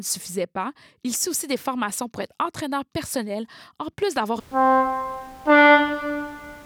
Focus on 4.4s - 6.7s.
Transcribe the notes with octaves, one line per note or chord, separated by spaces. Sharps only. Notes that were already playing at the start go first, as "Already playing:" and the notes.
C4
D4